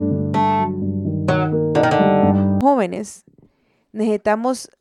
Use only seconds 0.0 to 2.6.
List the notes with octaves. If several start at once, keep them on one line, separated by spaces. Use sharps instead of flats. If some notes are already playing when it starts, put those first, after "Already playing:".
Already playing: G2 A3 D4
D3
G2 A3
F#3
G2
D#3
D#3 F#3
A#3
D3 D#4
D#3
D3
G3
G2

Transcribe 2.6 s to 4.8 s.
jóvenes. Necesitamos